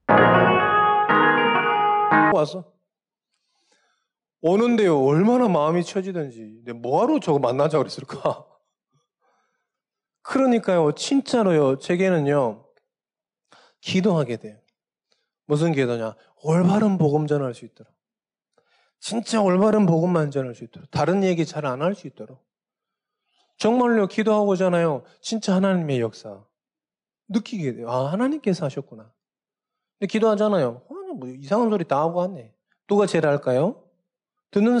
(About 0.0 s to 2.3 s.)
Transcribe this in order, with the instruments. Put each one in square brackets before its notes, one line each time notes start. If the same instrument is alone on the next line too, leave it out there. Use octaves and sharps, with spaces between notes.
[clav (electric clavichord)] A#1 G#2 D#3 G#3 B3
[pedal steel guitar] G#4
A#4
F#4
F#4
G#4
[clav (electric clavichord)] D#3 G#3 B3 [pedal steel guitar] A#4
[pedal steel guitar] G#4
A#4
F#4
G#4
[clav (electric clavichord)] D#3 G#3 D#4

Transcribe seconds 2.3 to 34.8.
왔어. 오는데요, 얼마나 마음이 처지든지. 뭐하러 저거 만나자 그랬을까? 그러니까요, 진짜로요, 제게는요, 기도하게 돼요. 무슨 기도냐? 올바른 복음 전할 수 있도록. 진짜 올바른 복음만 전할 수 있도록. 다른 얘기 잘안할수 있도록. 정말로 기도하고잖아요. 진짜 하나님의 역사. 느끼게 돼요. 아, 하나님께서 하셨구나. 근데 기도하잖아요. 아니, 뭐 이상한 소리 다 하고 왔네. 누가 제일 할까요? 듣는